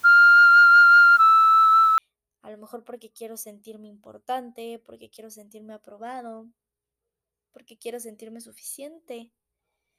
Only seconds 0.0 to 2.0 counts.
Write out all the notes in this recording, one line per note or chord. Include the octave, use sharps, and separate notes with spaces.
F6
E6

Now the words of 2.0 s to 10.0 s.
A lo mejor porque quiero sentirme importante, porque quiero sentirme aprobado, porque quiero sentirme suficiente.